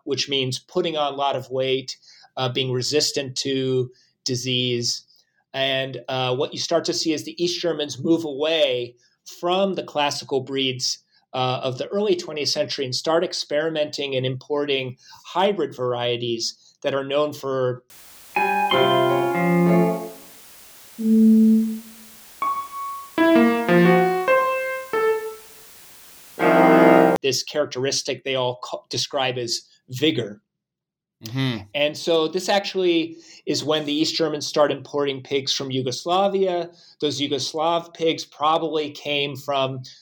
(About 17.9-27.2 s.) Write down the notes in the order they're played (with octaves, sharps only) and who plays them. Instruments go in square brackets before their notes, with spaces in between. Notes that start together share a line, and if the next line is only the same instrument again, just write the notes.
[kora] G3 [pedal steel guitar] G#5
[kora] C3 G3 C4 [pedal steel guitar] F4 C6
[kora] C#4
[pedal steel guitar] F3
[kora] A3 C#4
[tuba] A3
[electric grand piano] C#6
E4
A#3
F3
F#4
C5
A4
[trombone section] C2 [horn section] D#3 F3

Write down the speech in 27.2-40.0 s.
this characteristic they all co- describe as vigor. Mm-hmm. And so this actually is when the East Germans start importing pigs from Yugoslavia. Those Yugoslav pigs probably came from